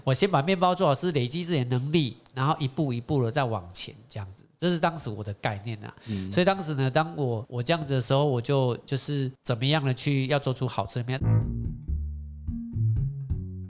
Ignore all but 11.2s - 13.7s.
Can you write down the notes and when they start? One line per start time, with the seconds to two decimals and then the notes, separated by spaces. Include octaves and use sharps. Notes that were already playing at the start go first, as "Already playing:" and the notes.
11.21 A1
11.41 A#1
11.64 D3
11.88 D2
12.47 A#3
12.73 A2
12.96 C#3
13.30 F#2